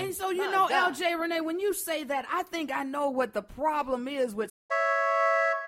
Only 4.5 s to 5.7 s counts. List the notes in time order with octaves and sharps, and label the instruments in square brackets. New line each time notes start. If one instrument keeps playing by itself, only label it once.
[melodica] C#5 E5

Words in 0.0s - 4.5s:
And so, you My know, God. LJ Renee, when you say that, I think I know what the problem is with